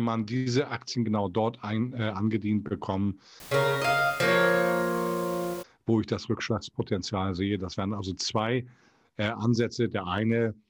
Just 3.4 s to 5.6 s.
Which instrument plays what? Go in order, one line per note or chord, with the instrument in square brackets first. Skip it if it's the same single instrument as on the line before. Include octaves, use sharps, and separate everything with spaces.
[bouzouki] C#3 A#4
D#5 F5
F3 A#3 C#5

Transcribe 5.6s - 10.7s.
wo ich das Rückschlagspotenzial sehe. Das wären also zwei äh, Ansätze. Der eine